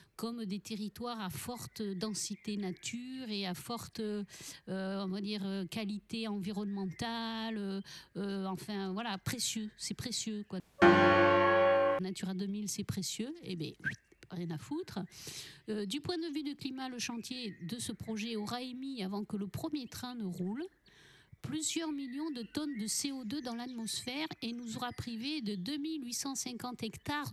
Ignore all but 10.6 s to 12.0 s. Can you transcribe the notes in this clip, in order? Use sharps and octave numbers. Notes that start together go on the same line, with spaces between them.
G2 F3 A4 C#5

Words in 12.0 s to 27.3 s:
Natura 2000, c'est précieux, et eh bien rien à foutre. Euh, du point de vue du climat, le chantier de ce projet aura émis, avant que le premier train ne roule, plusieurs millions de tonnes de CO2 dans l'atmosphère et nous aura privé de 2850 hectares